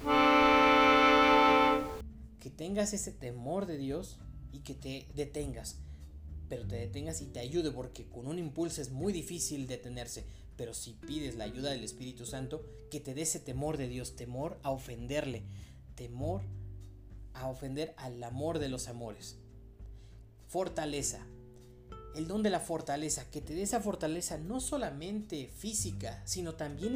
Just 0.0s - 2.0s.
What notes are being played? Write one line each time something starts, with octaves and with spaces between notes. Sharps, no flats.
C4 D4 A4